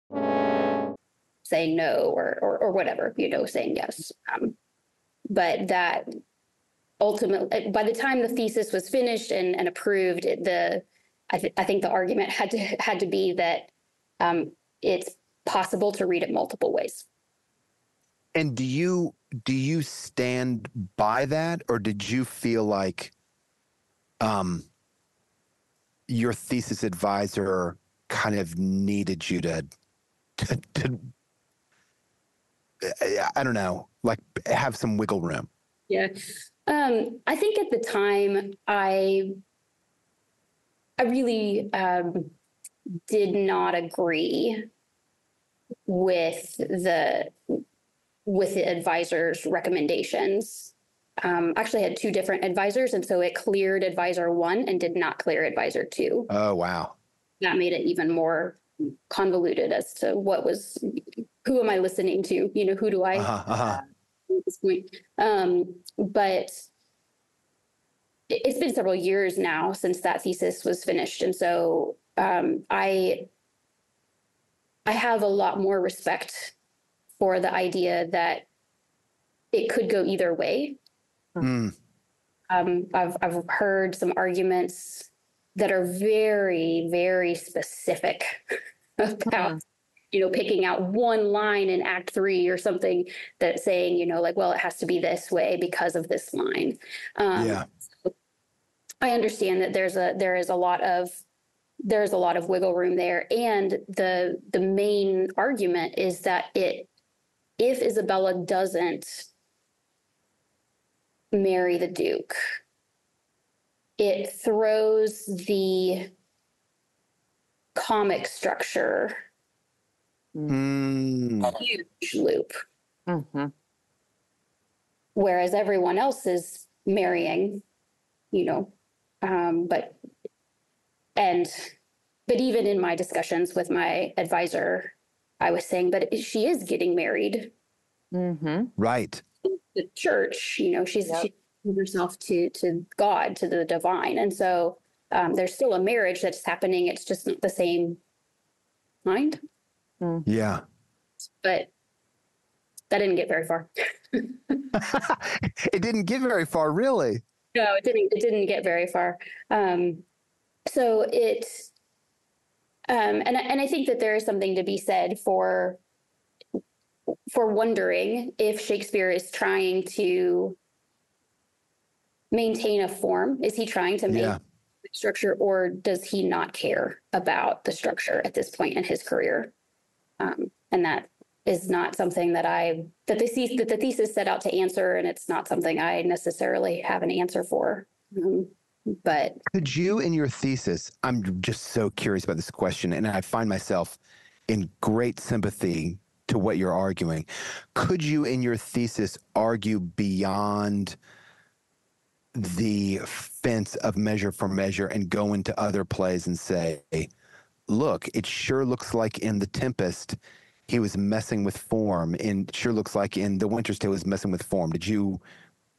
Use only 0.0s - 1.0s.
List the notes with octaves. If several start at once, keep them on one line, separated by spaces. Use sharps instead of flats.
G2 B2 G#3 A3 C#4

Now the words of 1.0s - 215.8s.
saying no or, or or whatever, you know, saying yes. Um, but that ultimately, by the time the thesis was finished and, and approved, it, the I, th- I think the argument had to had to be that um, it's possible to read it multiple ways. And do you do you stand by that, or did you feel like um, your thesis advisor kind of needed you to, to, to I don't know, like have some wiggle room? Yeah. Um, I think at the time I I really um, did not agree with the with the advisor's recommendations. Um, actually had two different advisors, and so it cleared advisor one and did not clear advisor two. Oh wow. That made it even more convoluted as to what was who am I listening to? You know, who do I Uh-huh, uh-huh. at this point. Um, but it- it's been several years now since that thesis was finished, and so um, I I have a lot more respect for the idea that it could go either way. Mm. Um, I've I've heard some arguments that are very very specific about you know picking out one line in Act Three or something that's saying you know like well it has to be this way because of this line. Um, yeah. I understand that there's a there is a lot of there's a lot of wiggle room there, and the the main argument is that it if Isabella doesn't marry the Duke, it throws the comic structure Mm. huge loop. Mm-hmm. whereas everyone else is marrying, you know, um, but and but even in my discussions with my advisor, I was saying, but she is getting married. Mm-hmm. Right. The church, you know, she's Yep. she's giving herself to to God, to the divine, and so um, there's still a marriage that's happening. It's just not the same mind, Yeah. but that didn't get very far. it didn't get very far, really. No, it didn't. It didn't get very far. Um, so it, um, and and I think that there is something to be said for for wondering if Shakespeare is trying to maintain a form. Is he trying to Yeah. structure, or does he not care about the structure at this point in his career? Um, and that is not something that I that the thesis that the thesis set out to answer, and it's not something I necessarily have an answer for. Um, but Could you, in your thesis, I'm just so curious about this question, and I find myself in great sympathy to what you're arguing. Could you, in your thesis, argue beyond the fence of measure for measure and go into other plays and say, look, it sure looks like in The Tempest, he was messing with form, and it sure looks like in The Winter's Tale, he was messing with form. Did you,